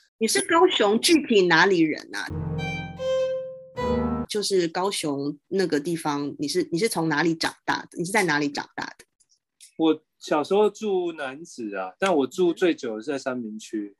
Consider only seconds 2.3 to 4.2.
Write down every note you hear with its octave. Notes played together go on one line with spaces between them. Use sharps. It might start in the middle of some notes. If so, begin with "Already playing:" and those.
Already playing: F1 F2 D#3
G5
C5
D#2 D#3 G#3 B3 B4